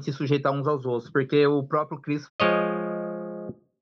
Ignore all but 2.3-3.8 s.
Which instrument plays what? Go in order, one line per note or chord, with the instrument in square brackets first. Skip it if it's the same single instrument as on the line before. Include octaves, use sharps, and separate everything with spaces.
[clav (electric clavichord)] F3 G#3 C#5 D#5